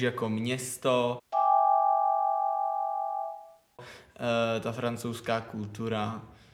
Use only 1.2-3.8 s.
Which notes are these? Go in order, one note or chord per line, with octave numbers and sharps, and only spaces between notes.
E5 G5 G#5 D6